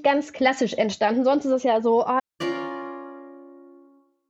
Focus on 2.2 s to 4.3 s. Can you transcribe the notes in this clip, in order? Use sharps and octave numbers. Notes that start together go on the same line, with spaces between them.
C#4 F4 A#4 D5